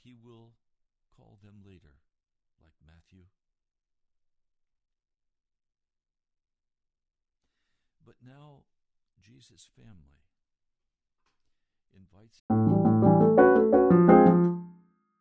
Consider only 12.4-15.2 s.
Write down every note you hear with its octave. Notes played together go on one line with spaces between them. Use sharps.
A2
E3 G3
A2
E3 G3
A3
C#4 F#4 B4
A3
C#4 F#4 B4
F3
G#3 C4 F4 G#4
F3